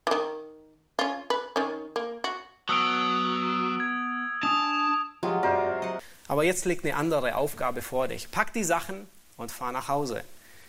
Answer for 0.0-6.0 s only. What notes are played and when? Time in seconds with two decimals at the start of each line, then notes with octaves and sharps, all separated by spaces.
0.07 D#3 E3
0.99 C#4 F4
1.30 B4
1.56 D#3 C#4
1.96 A#3
2.24 F#4
2.69 F#3 B3 A5 D#6 E6 F#6 D7
3.80 G#6
4.43 D4 G#5 A5 D#6 F7
5.23 F3 F#3 G#3 F4 G4 D#6
5.43 F#2 C3 F#4 A#4 C5 D5
5.82 F#3 D#5 F#5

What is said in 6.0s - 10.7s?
aber jetzt liegt eine andere Aufgabe vor dich. Pack die Sachen und fahr nach Hause.